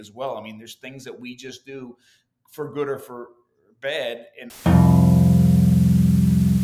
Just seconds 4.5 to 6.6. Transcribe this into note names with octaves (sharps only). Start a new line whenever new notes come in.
C2 F2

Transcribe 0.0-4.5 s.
as well. I mean, there's things that we just do for good or for bad in